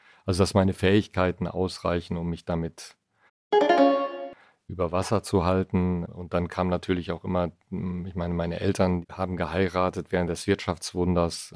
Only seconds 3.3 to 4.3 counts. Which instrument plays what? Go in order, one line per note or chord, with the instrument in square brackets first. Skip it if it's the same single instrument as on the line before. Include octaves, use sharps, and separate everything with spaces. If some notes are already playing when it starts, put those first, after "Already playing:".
[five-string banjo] G#4
D4
F4
C#4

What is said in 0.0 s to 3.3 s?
Also dass meine Fähigkeiten ausreichen, um mich damit